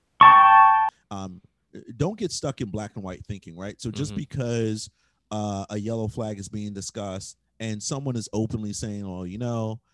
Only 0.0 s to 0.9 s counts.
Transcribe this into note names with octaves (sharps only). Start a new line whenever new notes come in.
G5 A5 C#6